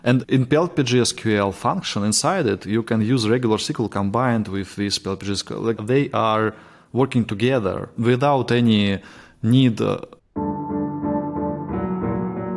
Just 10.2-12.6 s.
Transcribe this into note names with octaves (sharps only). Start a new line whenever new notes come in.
G2 D3 F3 A3 D4
G2 D3 F3 A3 D4
G2 D3 F3 A3 D4
G2 D3 F3 A3 D4
C2 A#2 F#3
C2 A#2 F#3
A#2 F#3